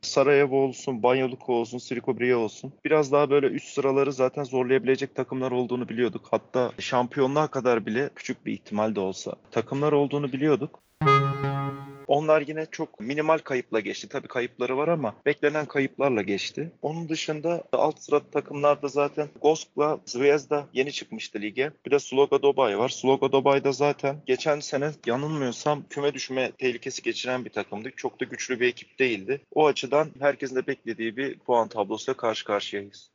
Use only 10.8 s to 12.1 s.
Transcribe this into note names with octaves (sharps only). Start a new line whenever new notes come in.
D#3
C#3 G#4
C#3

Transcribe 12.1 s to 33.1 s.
Onlar yine çok minimal kayıpla geçti. Tabii kayıpları var ama beklenen kayıplarla geçti. Onun dışında alt sıra takımlarda zaten Gosk'la Zvezda yeni çıkmıştı lige. Bir de Sloga Dobay var. Sloga Dobay da zaten geçen sene yanılmıyorsam küme düşme tehlikesi geçiren bir takımdı. Çok da güçlü bir ekip değildi. O açıdan herkesin de beklediği bir puan tablosuyla karşı karşıyayız.